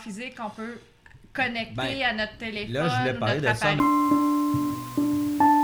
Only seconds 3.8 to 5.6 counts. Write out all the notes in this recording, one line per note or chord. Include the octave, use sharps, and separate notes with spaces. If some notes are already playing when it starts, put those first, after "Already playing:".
Already playing: D4 C6
D4
B2
D4
D4 A5